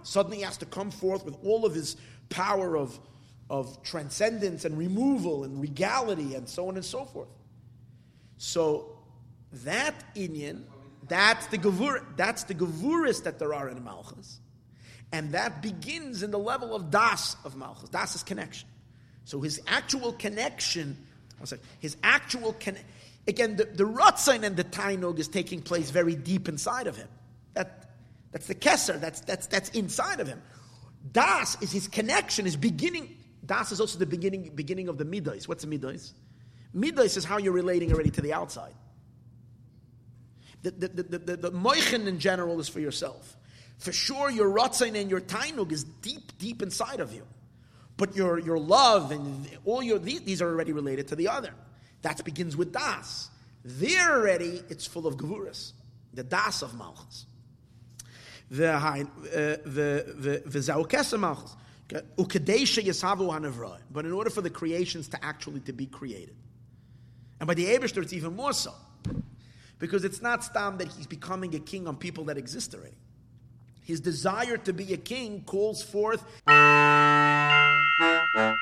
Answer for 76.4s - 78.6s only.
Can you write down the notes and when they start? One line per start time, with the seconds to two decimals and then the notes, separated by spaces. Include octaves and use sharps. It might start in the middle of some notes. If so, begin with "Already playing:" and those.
76.48 D3 E6 A#6 E7
77.50 F6 C7 F7
78.01 E3
78.35 A2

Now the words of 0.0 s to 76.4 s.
Suddenly he has to come forth with all of his power of of transcendence and removal and regality and so on and so forth. So that inyan, that's the gavur, that's the gavuris that there are in Malchus. And that begins in the level of das of Malchus. Das is connection. So his actual connection, his actual connection, again, the, the Ratzain and the Tainog is taking place very deep inside of him. That, that's the Kesser, that's, that's, that's inside of him. Das is his connection, his beginning. Das is also the beginning, beginning of the midas. What's the midas? Midas is how you're relating already to the outside. The, the, the, the, the, moichin in general is for yourself. For sure, your rotzain and your tainug is deep, deep inside of you. But your, your love and all your, these are already related to the other. That begins with das. There already, it's full of gavuras. The das of malchus. The, uh, the, the, the, the malchus. But in order for the creations to actually to be created. And by the Abishter, it's even more so. Because it's not Stam that he's becoming a king on people that exist already. His desire to be a king calls forth